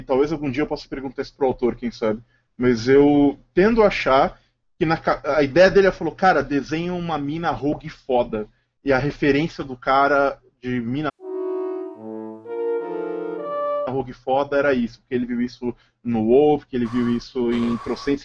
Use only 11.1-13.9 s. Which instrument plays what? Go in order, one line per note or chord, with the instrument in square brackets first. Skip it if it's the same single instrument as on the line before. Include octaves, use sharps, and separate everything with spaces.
[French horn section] D#4 E4 F#4
A2
D4 F4 A#4
E3 F3 D#4 A4 A#4
C#3 A#4 D5